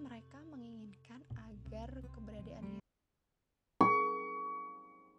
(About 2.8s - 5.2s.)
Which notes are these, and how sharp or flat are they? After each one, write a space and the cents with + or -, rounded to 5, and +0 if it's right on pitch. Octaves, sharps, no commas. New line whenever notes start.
C#6 +30